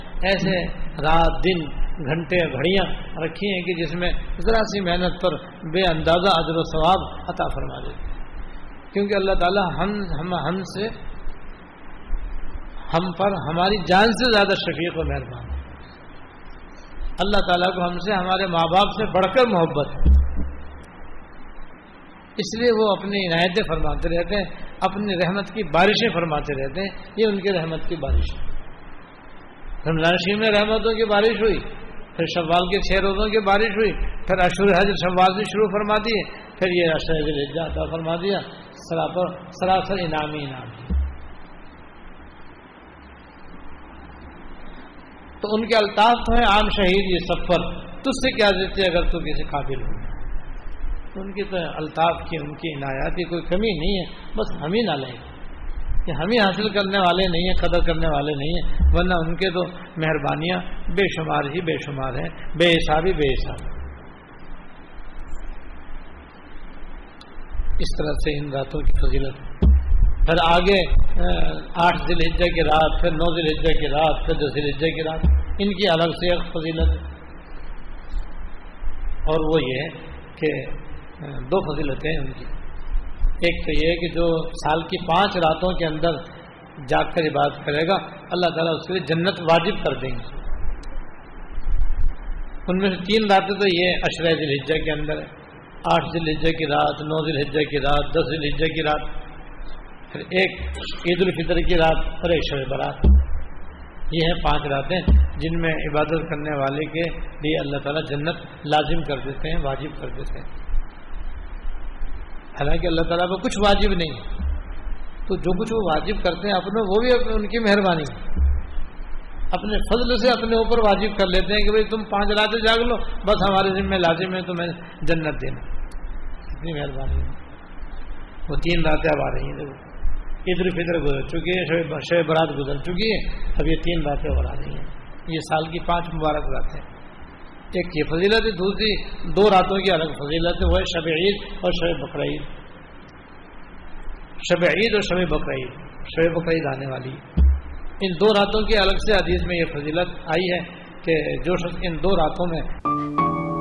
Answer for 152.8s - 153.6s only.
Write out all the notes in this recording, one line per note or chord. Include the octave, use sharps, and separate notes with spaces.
D3 D6
E2 C#6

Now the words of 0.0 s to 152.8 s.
ایسے رات دن گھنٹے گھڑیاں رکھی ہیں کہ جس میں ذرا سی محنت پر بے اندازہ ادر و ثواب عطا فرما دیتے کیونکہ اللہ تعالیٰ ہم ہم ہم سے، ہم پر ہماری جان سے زیادہ شفیق و مہربان اللہ تعالیٰ کو ہم سے، ہمارے ماں باپ سے بڑھ کر محبت ہے۔ اس لیے وہ اپنی عنایتیں فرماتے رہتے ہیں، اپنی رحمت کی بارشیں فرماتے رہتے ہیں، یہ ان کی رحمت کی بارش ہے۔ رمضان شریف میں رحمتوں کی بارش ہوئی، پھر شوال کے چھ روزوں کی بارش ہوئی، پھر اشور حضر شوال بھی شروع فرما دیے، پھر یہ اشر جاتا فرما دیا سراپر سراسر انعامی انعام دیا تو ان کے الطاف تو ہیں، عام شہید یہ سفر تج سے کیا دیتے اگر تو کسی قابل ہو؟ ان کی تو الطاف کی ان کی عنایات کی کوئی کمی نہیں ہے، بس ہم ہی نہ لیں۔ کہ ہم ہی حاصل کرنے والے نہیں ہیں، قدر کرنے والے نہیں ہیں، ورنہ ان کے تو مہربانیاں بے شمار ہی بے شمار ہیں، بے حساب ہی بے حساب۔ اس طرح سے ان راتوں کی فضیلت۔ پھر آگے آٹھ ذیل الحجہ کی رات، پھر نو ذیل الحجہ کی رات، پھر دس ذیل الحجہ کی رات۔ ان کی الگ سے ایک فضیلت۔ اور وہ یہ ہے کہ دو فضیلتیں ہیں ان کی۔ ایک تو یہ کہ جو سال کی پانچ راتوں کے اندر جاگ کر عبادت کرے گا، اللہ تعالیٰ اس کے لیے جنت واجب کر دیں گے۔ ان میں سے تین راتیں تو یہ ذی الحجہ کے اندر ہے آٹھ ذی الحجہ کی رات، نو ذی الحجہ کی رات، دس ذی الحجہ کی رات، پھر ایک عید الفطر کی رات اور ایک شب برات یہ ہیں پانچ راتیں جن میں عبادت کرنے والے کے لیے اللہ تعالیٰ جنت لازم کر دیتے ہیں، واجب کر دیتے ہیں۔ حالانکہ اللہ تعالیٰ کو کچھ واجب نہیں۔ تو جو کچھ وہ واجب کرتے ہیں اپنے، وہ بھی ان کی مہربانی۔ اپنے فضل سے اپنے اوپر واجب کر لیتے ہیں کہ بھائی تم پانچ راتیں جاگ لو، بس ہمارے ذمہ لازم ہے، تمہیں جنت دینا۔ اتنی مہربانی۔ وہ تین راتیں اب آ رہی ہیں، دیکھو۔ عید الفطر گزر چکی ہے، شب برات گزر چکی ہے، اب یہ تین باتیں اور آ رہی ہیں۔ یہ سال کی پانچ مبارک راتیں۔ ایک یہ فضیلت ہے، دوسری دو راتوں کی الگ فضیلت ہے، وہ ہے شب عید اور شب بقرعید۔ شب عید اور شب بقرعید شب بقرعید آنے والی۔ ان دو راتوں کی الگ سے حدیث میں یہ فضیلت آئی ہے کہ جو شخص ان دو راتوں میں